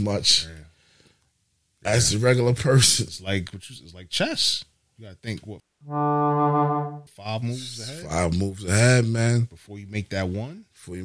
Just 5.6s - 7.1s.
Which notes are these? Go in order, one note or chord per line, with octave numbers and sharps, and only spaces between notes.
D3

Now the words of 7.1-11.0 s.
five moves ahead Five moves ahead, man. before you make that one. Before you